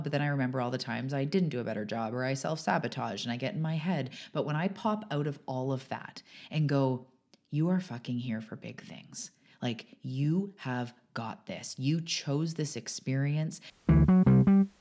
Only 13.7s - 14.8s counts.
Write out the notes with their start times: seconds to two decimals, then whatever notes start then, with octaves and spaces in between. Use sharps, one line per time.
13.89 D2 E3
14.08 F#3
14.26 C3 G3
14.47 G3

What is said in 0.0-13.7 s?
But then I remember all the times I didn't do a better job or I self sabotage and I get in my head. But when I pop out of all of that and go, you are fucking here for big things. Like, you have got this. You chose this experience.